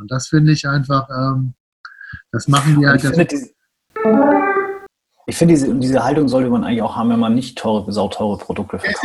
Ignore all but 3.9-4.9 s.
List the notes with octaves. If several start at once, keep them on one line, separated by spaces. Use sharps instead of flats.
A4
A3
C#4
D4
G4